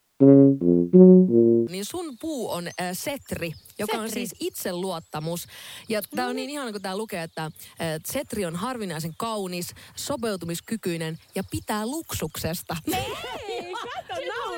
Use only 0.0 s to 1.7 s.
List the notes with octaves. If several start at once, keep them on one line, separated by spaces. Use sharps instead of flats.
C#3
F2
F#3
A#2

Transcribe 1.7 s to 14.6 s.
Niin sun puu on äh, setri, joka on Setri. siis itseluottamus. Ja tää on niin ihana, kun tää lukee, että äh, setri on harvinaisen kaunis, sopeutumiskykyinen ja pitää luksuksesta. Ei, kato, naula on